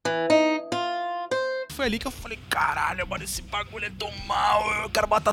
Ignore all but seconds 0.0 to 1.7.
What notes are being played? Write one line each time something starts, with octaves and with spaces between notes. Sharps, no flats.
E3
D#4
F4
C5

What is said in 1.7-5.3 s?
Foi ali que eu falei, caralho, mano, esse bagulho é tão mal, eu quero matar